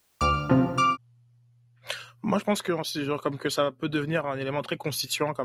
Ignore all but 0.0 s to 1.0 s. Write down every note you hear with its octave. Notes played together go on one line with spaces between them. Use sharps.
D2 D6 F6
C3 F3
D6 F6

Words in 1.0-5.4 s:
Moi, je pense que genre comme que ça peut devenir un élément très constituant quand